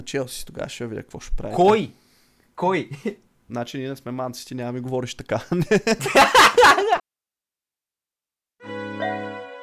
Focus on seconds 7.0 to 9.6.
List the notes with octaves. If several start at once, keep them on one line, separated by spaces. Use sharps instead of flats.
G#2 C#4 B4
C#5 E5 F#5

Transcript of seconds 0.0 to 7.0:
Челси, тогава ще видя какво ще прави. Кой? Кой? Значи ние не сме манците, няма ми говориш така.